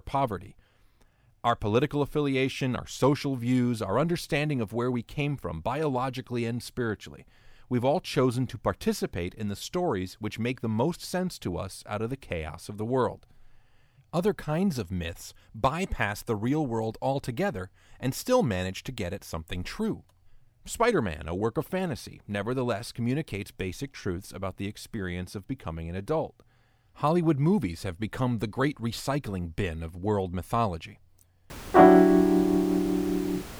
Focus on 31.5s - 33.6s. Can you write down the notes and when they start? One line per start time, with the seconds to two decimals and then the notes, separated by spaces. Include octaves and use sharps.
31.74 F#3 D4 E4 F#4 G4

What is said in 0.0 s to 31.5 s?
poverty. Our political affiliation, our social views, our understanding of where we came from biologically and spiritually. We've all chosen to participate in the stories which make the most sense to us out of the chaos of the world. Other kinds of myths bypass the real world altogether and still manage to get at something true. Spider Man, a work of fantasy, nevertheless communicates basic truths about the experience of becoming an adult. Hollywood movies have become the great recycling bin of world mythology.